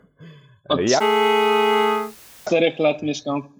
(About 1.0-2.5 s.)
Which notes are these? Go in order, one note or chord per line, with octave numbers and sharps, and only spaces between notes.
A3 G#4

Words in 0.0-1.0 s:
Od ja...